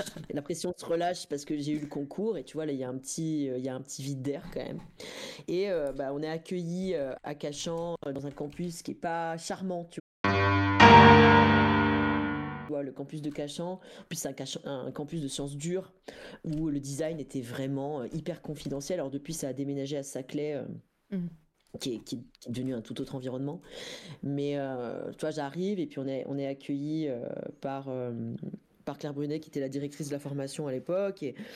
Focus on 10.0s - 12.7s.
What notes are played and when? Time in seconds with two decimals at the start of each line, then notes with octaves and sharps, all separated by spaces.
10.24 G2
10.80 D2 G2 A#3 A#4 D7